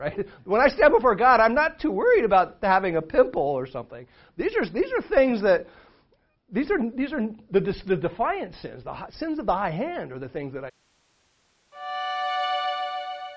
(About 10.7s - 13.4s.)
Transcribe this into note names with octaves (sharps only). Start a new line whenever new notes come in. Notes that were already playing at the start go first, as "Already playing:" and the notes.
D5 F#5